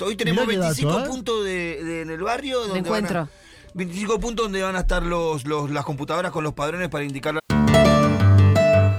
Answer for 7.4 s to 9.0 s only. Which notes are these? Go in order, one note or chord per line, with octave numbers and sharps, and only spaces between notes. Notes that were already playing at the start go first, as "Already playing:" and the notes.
D2
D3
E5
D3 D5
G2
G2
D3
D3 E5
G2